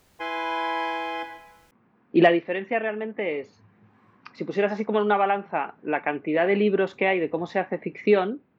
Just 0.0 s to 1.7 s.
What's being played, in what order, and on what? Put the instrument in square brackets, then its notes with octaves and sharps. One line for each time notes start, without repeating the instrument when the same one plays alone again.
[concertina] E4 B4 G#5 C6